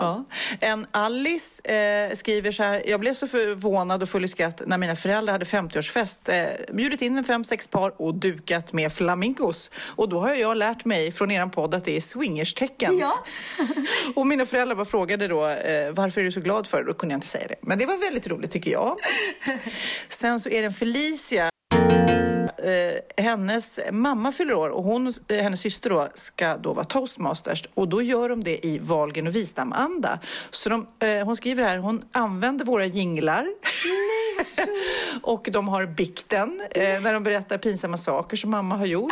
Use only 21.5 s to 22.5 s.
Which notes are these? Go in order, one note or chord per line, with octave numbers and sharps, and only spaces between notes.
F2 A#3
F3
F3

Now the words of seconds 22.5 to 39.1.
Eh, hennes mamma fyller år och hon, eh, hennes syster då ska då vara toastmasters och då gör de det i Wahlgren och Wistam-anda. Så de, eh, hon skriver här, hon använder våra jinglar och de har bikten eh, när de berättar pinsamma saker som mamma har gjort.